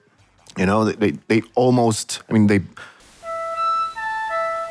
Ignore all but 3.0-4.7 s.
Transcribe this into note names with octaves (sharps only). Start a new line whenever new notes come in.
E5
E6
A5
E5